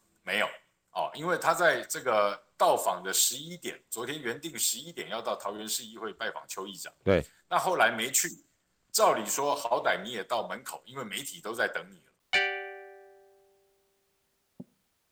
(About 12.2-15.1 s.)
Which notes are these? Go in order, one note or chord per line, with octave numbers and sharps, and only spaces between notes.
G4 D5 F#5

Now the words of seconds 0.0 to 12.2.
没有哦，因为他在这个到访的十一点，昨天原定十一点要到桃园市议会拜访邱议长，对，那后来没去。照理说，好歹你也到门口，因为媒体都在等你了。